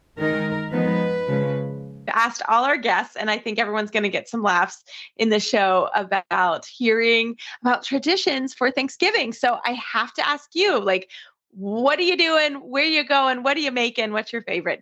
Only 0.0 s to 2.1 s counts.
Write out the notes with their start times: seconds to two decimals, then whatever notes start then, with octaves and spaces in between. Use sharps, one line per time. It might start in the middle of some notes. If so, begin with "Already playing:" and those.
0.18 D#3 G#3 D#4 A#4
0.71 F3 G#3 B3 D#4 B4
1.26 C#3 F3 G#3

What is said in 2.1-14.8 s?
asked all our guests, and I think everyone's gonna get some laughs in the show about hearing about traditions for Thanksgiving. So I have to ask you, like, what are you doing? Where are you going? What are you making? What's your favorite